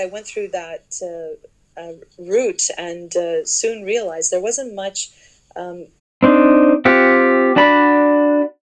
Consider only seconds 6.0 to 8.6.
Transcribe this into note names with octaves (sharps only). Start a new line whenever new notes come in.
C4 D4 D#4
C4 F4 G4 F#5
D4 F#4 D5 B5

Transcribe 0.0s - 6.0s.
I went through that uh, uh, route and uh, soon realized there wasn't much um,